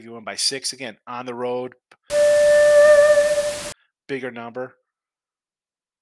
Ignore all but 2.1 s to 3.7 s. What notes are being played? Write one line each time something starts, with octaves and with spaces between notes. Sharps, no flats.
D5